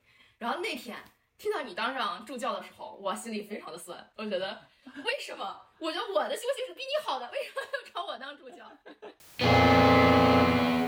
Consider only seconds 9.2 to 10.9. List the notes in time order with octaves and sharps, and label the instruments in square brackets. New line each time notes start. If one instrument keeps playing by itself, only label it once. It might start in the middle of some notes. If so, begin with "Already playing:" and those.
[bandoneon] F2 A#2 [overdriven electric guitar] B3 G#4